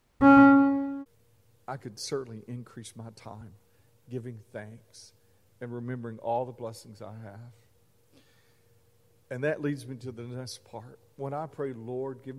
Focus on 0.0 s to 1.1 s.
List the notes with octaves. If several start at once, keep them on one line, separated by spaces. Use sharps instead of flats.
C#4